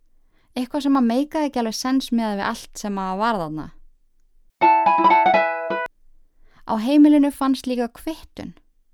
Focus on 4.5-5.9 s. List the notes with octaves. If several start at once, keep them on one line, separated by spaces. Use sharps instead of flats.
E4 F#5 A5
G#5 B5
E4
B5
F#5 A5
F#5
B4 E5 G#5
B4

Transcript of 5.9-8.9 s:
Á heimilinu fannst líka kvittun,